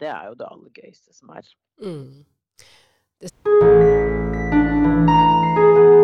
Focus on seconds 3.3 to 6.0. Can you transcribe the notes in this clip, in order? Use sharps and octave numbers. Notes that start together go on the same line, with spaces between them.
G#4
A1
B6
B6
D4
E3
A#5
C7
G#4
B3